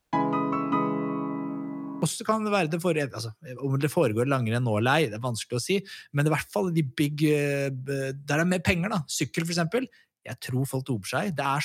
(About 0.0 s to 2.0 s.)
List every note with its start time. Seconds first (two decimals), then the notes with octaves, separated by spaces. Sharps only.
0.13 C#3 E3 G#3 G#5 B5
0.33 B5 D#6
0.52 C#6 E6
0.72 C#3 E3 G#3 B5 D#6